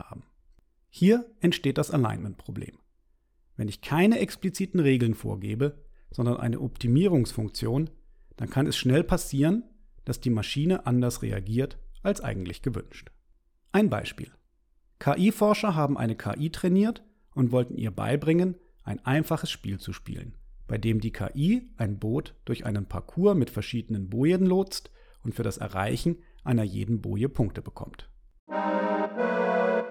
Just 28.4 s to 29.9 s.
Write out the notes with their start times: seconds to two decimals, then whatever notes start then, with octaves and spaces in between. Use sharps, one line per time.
28.50 G3 G#3 C4 D#4
29.17 F#3 A3 A#3 B4